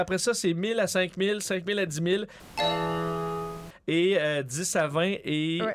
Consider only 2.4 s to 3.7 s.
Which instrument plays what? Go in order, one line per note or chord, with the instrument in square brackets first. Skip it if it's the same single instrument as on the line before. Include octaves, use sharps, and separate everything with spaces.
[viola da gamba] E3 [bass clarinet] G#4 [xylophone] D5 F5 A5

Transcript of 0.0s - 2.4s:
Après ça, c'est 1000 à 5000, 5000 à 10 000